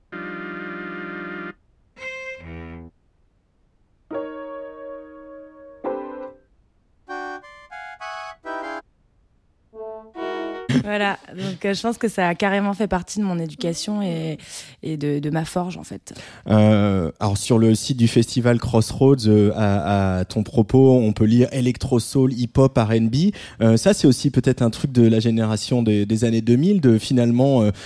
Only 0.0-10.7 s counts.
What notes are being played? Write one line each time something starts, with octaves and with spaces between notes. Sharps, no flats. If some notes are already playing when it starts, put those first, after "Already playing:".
F3 G3 D4 D#4 F4
C5
E2
D#4 A#4 C#5
C4 D4 G4 A4 B4 C5
D4 F#4 G5
D5 C6
F5 F#5 G#5
E5 F#5 G#5 C#6 D#6 F#6
D#4 E4 G4 B4 E5 G5
D4 E4 G#4 F5 G5 C6
A3
G#3 D#4 E4 F#4 A#4